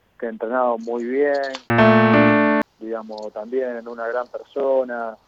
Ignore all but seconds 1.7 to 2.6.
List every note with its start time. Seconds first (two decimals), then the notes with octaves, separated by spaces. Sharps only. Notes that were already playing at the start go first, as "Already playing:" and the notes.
Already playing: A#2
1.78 A3
2.13 D4